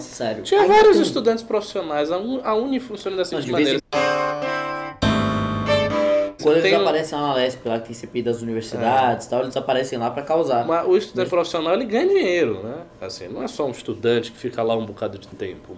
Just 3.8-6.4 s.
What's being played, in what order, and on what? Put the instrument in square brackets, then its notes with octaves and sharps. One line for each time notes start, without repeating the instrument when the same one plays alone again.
[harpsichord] D3 [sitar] C4 F#4 G#4
[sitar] C4 E4
[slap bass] G#1 E2 G2 [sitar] B2 [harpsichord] A3 C4
[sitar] G#3 A4 D5
G2 E4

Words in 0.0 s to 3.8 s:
Sério. Tinha Ainda vários tem. estudantes profissionais. A Un- a Uni funciona da Não, seguinte de vez maneira.